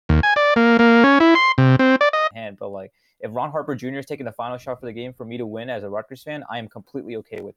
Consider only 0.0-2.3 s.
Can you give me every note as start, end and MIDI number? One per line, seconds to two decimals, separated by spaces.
0.09 0.20 39
0.23 0.34 80
0.36 0.54 74
0.56 0.77 58
0.79 1.04 58
1.04 1.19 61
1.20 1.34 64
1.35 1.52 84
1.58 1.76 48
1.79 1.96 60
2.01 2.09 74
2.13 2.27 75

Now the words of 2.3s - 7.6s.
hand. But like, if Ron Harper Jr. is taking the final shot for the game for me to win as a Rutgers fan, I am completely okay with